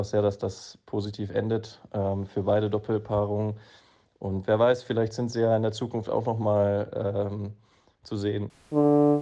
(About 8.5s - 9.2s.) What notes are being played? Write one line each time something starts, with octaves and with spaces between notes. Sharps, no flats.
D3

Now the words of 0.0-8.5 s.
sehr, dass das positiv endet ähm, für beide Doppelpaarungen. Und wer weiß, vielleicht sind sie ja in der Zukunft auch nochmal ähm, zu sehen,